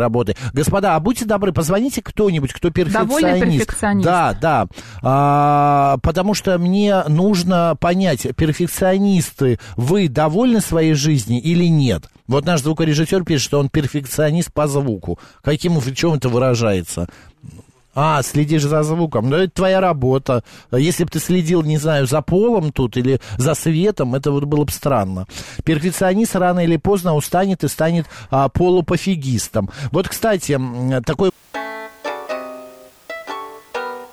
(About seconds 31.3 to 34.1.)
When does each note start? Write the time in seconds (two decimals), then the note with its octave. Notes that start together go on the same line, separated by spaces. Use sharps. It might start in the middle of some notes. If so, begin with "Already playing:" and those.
31.54 A3 C#4 A4
32.04 C#3 F#4 A4 D5
32.29 C3 C4 F#4 D#5
33.10 E5
33.27 D3 G4 A4 C#6
33.74 G3 B3 G4 A#4